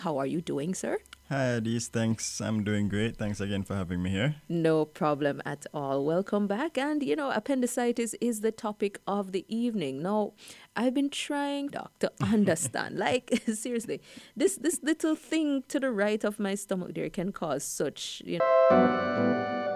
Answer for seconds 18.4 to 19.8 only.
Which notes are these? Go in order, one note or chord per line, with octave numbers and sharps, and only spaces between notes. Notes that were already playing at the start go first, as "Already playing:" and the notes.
Already playing: C5 E5
G2 F#3 B3 D5 F#5
A2 G3 B3